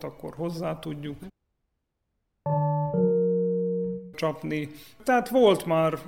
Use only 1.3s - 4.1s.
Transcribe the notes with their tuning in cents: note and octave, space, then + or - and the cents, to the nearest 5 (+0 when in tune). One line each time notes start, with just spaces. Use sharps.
D3 +35 D5 -35 A5 +0
F#3 -45 A#4 +0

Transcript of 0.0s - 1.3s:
akkor hozzá tudjuk